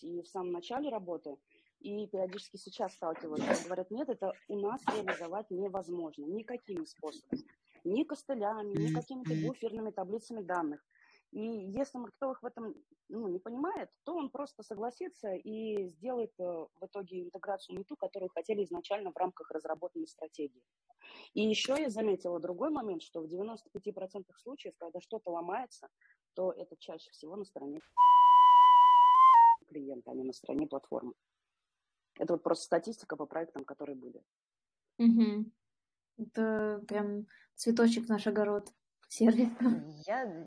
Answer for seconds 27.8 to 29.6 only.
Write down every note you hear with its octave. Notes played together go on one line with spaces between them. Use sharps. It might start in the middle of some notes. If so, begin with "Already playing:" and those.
B5
C6
A#5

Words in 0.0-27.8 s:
и в самом начале работы, и периодически сейчас сталкиваются. Говорят, нет, это у нас реализовать невозможно никакими способами. Ни костылями, ни какими-то буферными таблицами данных. И если маркетолог в этом ну, не понимает, то он просто согласится и сделает э, в итоге интеграцию не ту, которую хотели изначально в рамках разработанной стратегии. И еще я заметила другой момент, что в 95% случаев, когда что-то ломается, то это чаще всего на стороне